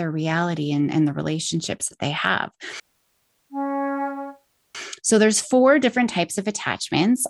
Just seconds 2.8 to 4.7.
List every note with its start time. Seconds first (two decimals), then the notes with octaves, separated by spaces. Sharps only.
3.51 C#4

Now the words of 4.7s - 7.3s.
So there's four different types of attachments.